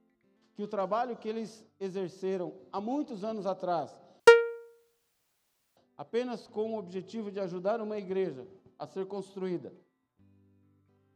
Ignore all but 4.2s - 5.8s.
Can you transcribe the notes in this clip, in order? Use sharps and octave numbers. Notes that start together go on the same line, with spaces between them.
A#4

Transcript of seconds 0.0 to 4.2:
que o trabalho que eles exerceram há muitos anos atrás,